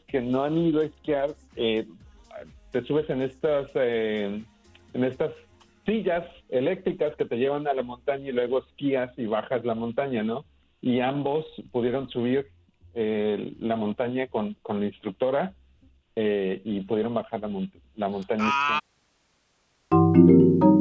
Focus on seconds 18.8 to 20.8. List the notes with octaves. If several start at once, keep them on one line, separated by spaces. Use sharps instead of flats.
G2 E3 E4 G4 F#5 C6
F3 C4 E4 F4
D#3 A#3 C4 G4 A#4
F#4
G3 D#4 C#5 A#5 D#6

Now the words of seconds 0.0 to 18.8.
que no han ido a esquiar, eh, te subes en estas eh, en estas sillas eléctricas que te llevan a la montaña y luego esquías y bajas la montaña, ¿no? Y ambos pudieron subir eh, la montaña con, con la instructora eh, y pudieron bajar la, mont- la montaña